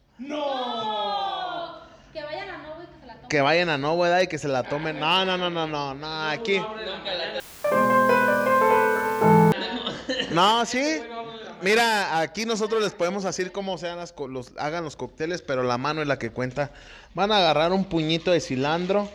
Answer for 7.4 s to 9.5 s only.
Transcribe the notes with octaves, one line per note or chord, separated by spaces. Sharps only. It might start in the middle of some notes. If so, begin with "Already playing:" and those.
D5
B2 G#3 C5
C5
B4
D5
C5
A4
B4
A4
G#2 E3 G#3 A4